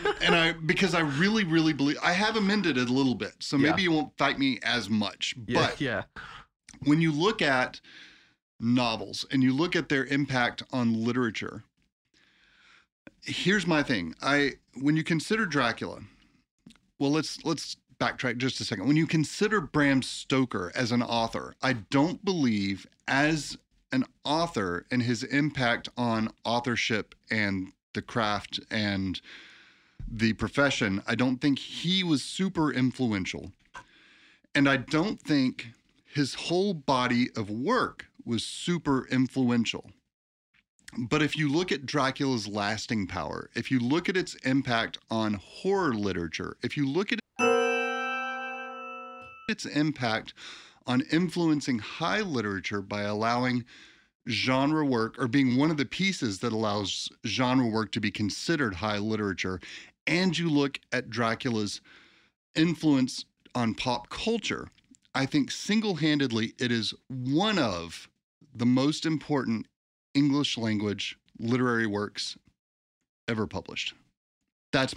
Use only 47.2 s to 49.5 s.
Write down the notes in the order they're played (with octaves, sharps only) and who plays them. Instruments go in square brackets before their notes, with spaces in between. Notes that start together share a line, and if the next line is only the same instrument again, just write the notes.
[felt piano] B3 A#4 C5 [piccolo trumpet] G5 [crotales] E6 E7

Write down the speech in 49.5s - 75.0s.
its impact on influencing high literature by allowing genre work or being one of the pieces that allows genre work to be considered high literature, and you look at Dracula's influence on pop culture, I think single handedly it is one of the most important English language literary works ever published. That's